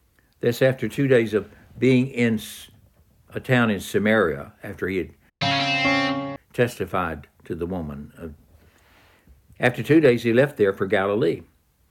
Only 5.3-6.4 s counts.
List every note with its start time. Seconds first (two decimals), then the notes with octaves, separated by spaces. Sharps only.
5.42 C#3 C4
5.51 C#4
5.60 C4
5.85 C#4